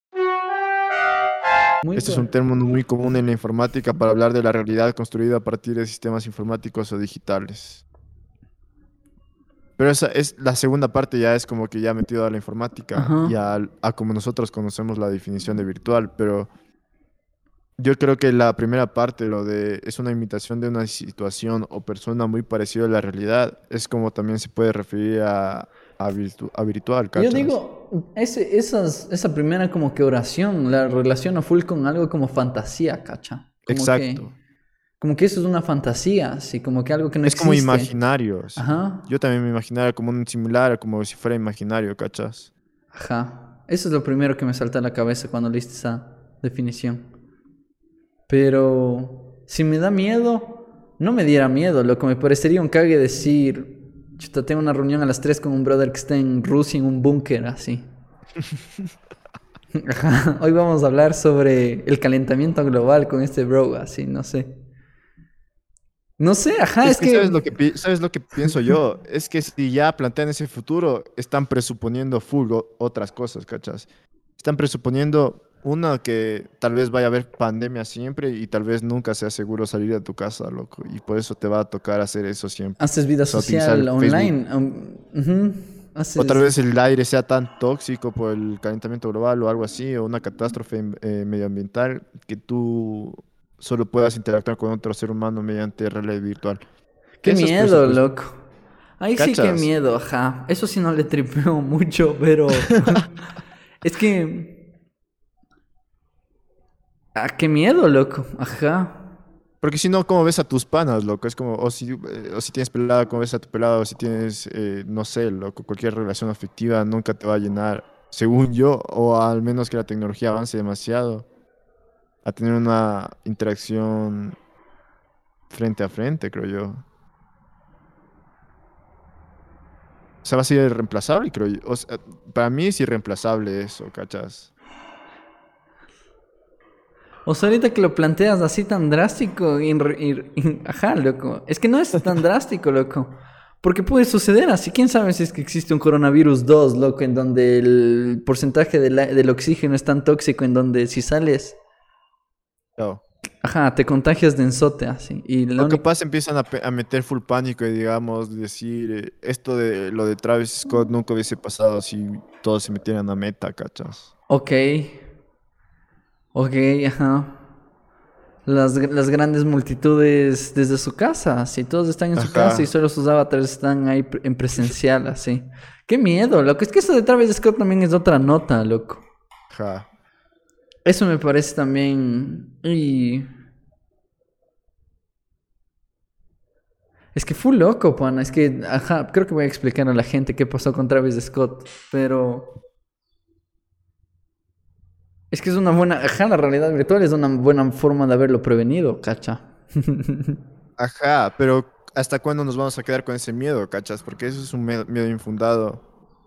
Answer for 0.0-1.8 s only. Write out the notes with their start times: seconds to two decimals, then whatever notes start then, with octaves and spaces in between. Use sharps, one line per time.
0.14 F#4
0.48 G4 G5
0.88 G4 D#5 F5 F#5
1.41 C5 E5 F5 G#5 A5